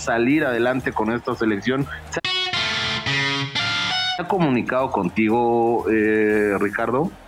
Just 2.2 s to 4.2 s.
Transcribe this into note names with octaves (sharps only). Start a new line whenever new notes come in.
F#4
A3 F4
C#3
D4 F5
F#5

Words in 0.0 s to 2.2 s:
salir adelante con esta selección. ¿Se